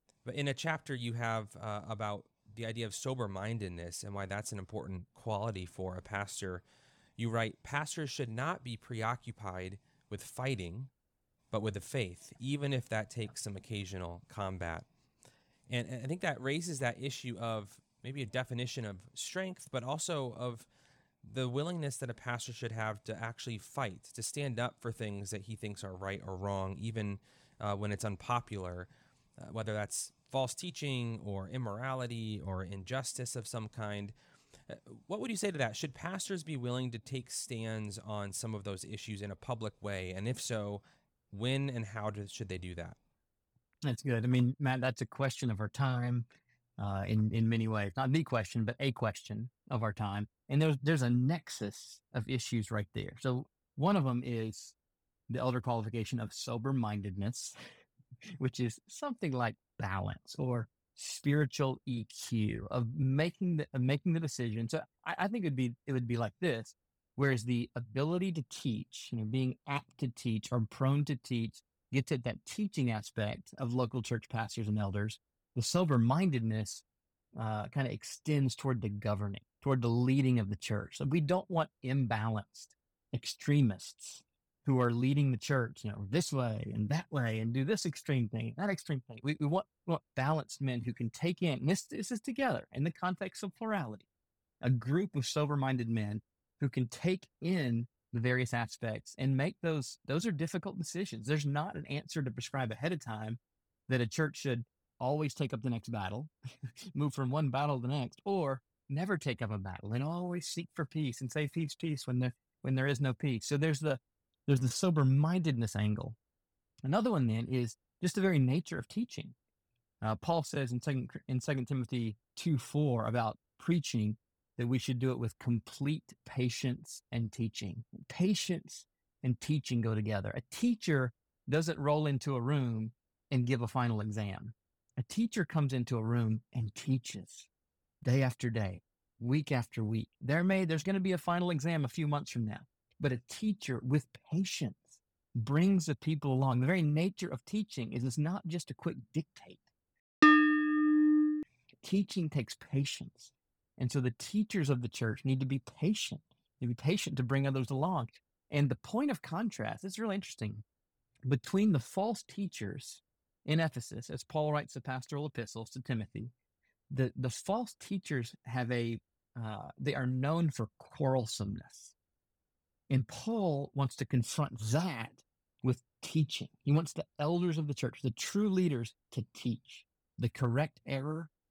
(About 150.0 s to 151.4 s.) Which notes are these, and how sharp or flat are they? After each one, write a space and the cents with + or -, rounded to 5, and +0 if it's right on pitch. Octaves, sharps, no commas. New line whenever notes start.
D#4 -45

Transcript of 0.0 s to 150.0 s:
but in a chapter, you have uh, about the idea of sober mindedness and why that's an important quality for a pastor. You write, pastors should not be preoccupied with fighting, but with the faith, even if that takes some occasional combat. And, I think that raises that issue of maybe a definition of strength, but also of the willingness that a pastor should have to actually fight, to stand up for things that he thinks are right or wrong, even uh, when it's unpopular, uh, whether that's false teaching or immorality or injustice of some kind. Uh, what would you say to that? Should pastors be willing to take stands on some of those issues in a public way? And if so, when and how do, should they do that? That's good. I mean, Matt, that's a question of our time uh, in in many ways. Not the question, but a question of our time. And there's there's a nexus of issues right there. So one of them is the elder qualification of sober mindedness, which is something like balance or spiritual EQ of making the of making the decision. So I, I think it'd be it would be like this. Whereas the ability to teach, you know, being apt to teach or prone to teach gets at that teaching aspect of local church pastors and elders. The sober mindedness uh, kind of extends toward the governing, toward the leading of the church. So we don't want imbalanced extremists who are leading the church, you know, this way and that way and do this extreme thing, that extreme thing. We, we, want, we want balanced men who can take in, this, this is together in the context of plurality, a group of sober minded men who can take in the various aspects and make those those are difficult decisions there's not an answer to prescribe ahead of time that a church should always take up the next battle move from one battle to the next or never take up a battle and always seek for peace and say peace peace when there when there is no peace so there's the there's the sober mindedness angle another one then is just the very nature of teaching Uh, Paul says in second in Second Timothy two four about preaching that we should do it with complete patience and teaching. Patience and teaching go together. A teacher doesn't roll into a room and give a final exam. A teacher comes into a room and teaches day after day, week after week. There may, there's going to be a final exam a few months from now, but a teacher with patience brings the people along. The very nature of teaching is it's not just a quick dictate.